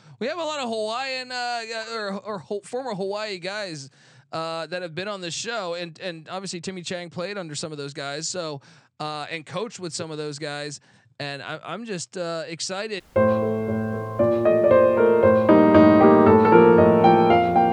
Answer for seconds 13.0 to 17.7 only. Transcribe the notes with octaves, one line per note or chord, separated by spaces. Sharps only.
A2 C5
A3
A2
A3
A#2 D5
A3 D#5
D5
A#2 C5
A3 A#4
A2 C5
G3 A#3 D#4
A2 D#4
G3 A#3 G4
A2 A4
A4
F3 A#3 A#4
A2 D#5
F3 A#3 G5
F2 F5
A#3 G5